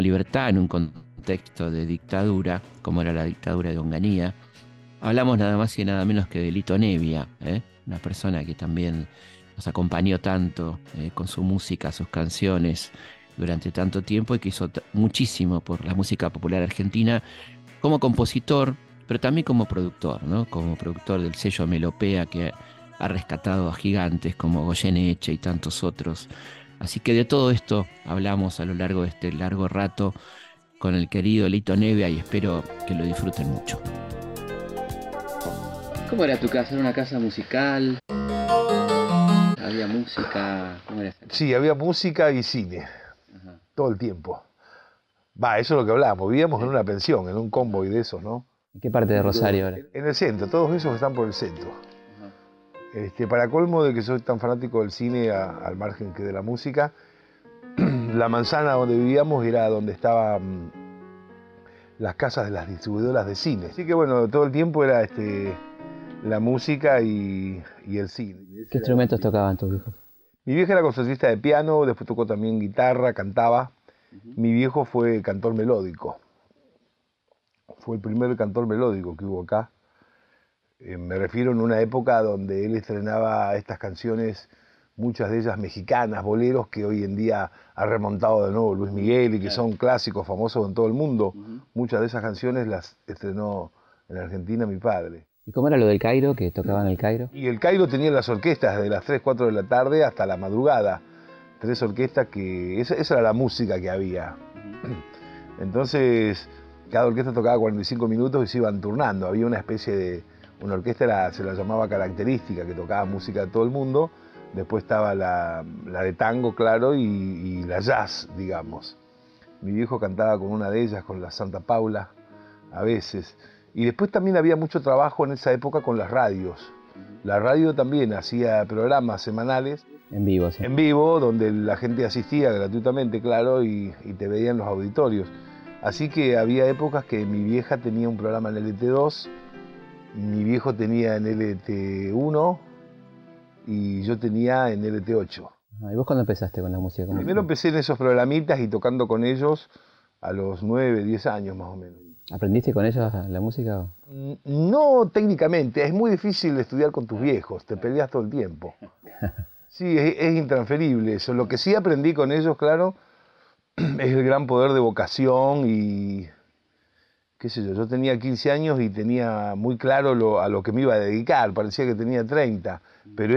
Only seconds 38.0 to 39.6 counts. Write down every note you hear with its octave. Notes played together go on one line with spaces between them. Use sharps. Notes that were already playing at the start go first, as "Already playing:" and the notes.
C#2
C#3
A#3 F4
G#2 G#4
D4 A4
F3
G#3 G#4